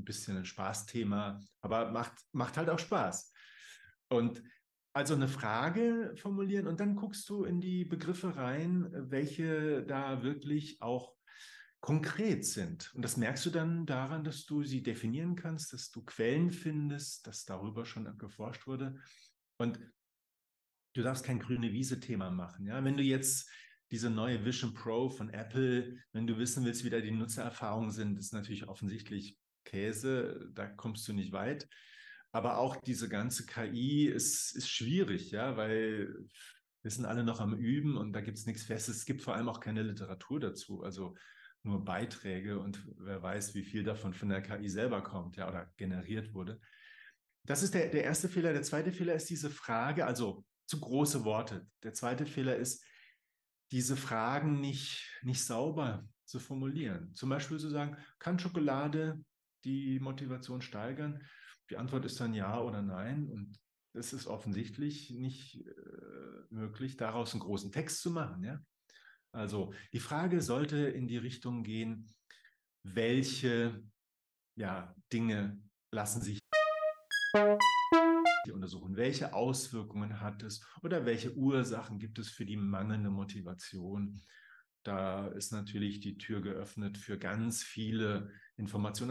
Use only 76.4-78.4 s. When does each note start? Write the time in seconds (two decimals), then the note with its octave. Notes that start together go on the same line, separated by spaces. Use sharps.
76.53 D#5
77.11 G#6
77.34 G#3
77.60 B5
77.92 E4
78.25 F5